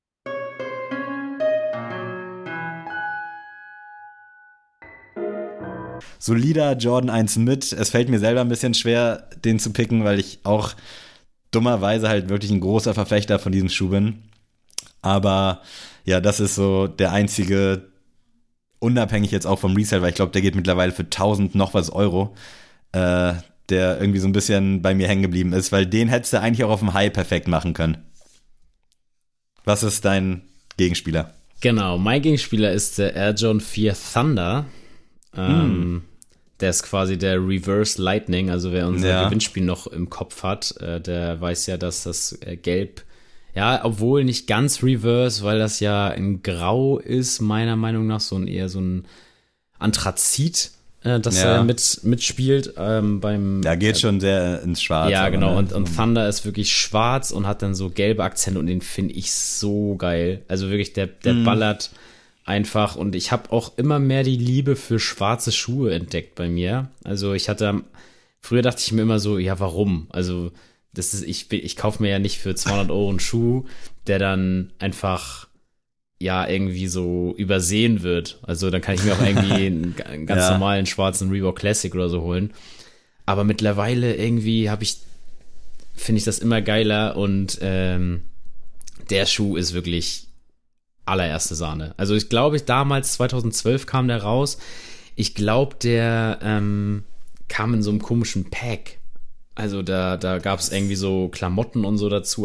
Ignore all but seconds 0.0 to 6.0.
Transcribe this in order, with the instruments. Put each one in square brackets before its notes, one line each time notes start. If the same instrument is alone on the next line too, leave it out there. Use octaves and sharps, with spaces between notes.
[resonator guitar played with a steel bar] C#5
C5
C#4
D#5
A#2
F#3
E3
[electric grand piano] G#5 F#6
[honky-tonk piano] B6
G#3 F4 A#4 D#5
B1 A2 B4 G6